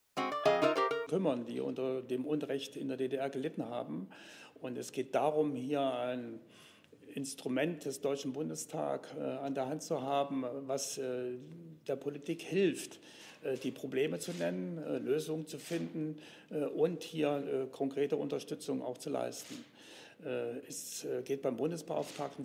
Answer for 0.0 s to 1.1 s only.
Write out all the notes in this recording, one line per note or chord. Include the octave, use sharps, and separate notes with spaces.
G#3 C4 F#4
D5
F2 G#4 D#5 F5
D#4 F4 A#4 E5
G4 A#4 C5
A#4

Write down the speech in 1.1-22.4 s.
kümmern, die unter dem Unrecht in der DDR gelitten haben. Und es geht darum, hier ein Instrument des Deutschen Bundestags äh, an der Hand zu haben, was äh, der Politik hilft, äh, die Probleme zu nennen, Lösungen zu finden und hier konkrete Unterstützung auch zu leisten. Es geht beim Bundesbeauftragten